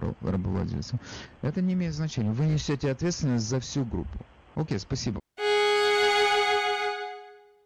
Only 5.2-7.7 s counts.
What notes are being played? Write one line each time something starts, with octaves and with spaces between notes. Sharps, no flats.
G#4 F#5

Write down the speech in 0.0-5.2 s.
рабовладельцем. Это не имеет значения. Вы несете ответственность за всю группу. Окей, спасибо